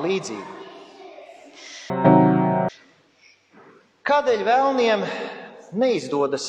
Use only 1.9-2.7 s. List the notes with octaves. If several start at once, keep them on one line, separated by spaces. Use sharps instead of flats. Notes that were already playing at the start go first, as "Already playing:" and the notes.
Already playing: C3 F#3
C3 D#3 F#3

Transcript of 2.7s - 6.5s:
Kādēļ vēlniem neizdodas